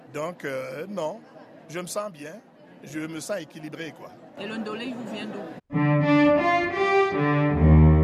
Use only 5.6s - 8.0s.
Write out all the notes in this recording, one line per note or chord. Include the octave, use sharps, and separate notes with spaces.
D3
D4
F4
G4
D3
D#2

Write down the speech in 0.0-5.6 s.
Donc euh, non, je me sens bien. Je me sens équilibré. Quoi. Et le ndolé, il vous vient d'où?